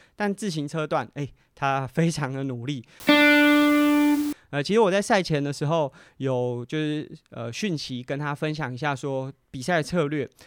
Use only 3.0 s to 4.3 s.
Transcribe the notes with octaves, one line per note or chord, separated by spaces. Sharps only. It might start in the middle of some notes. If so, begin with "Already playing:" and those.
D4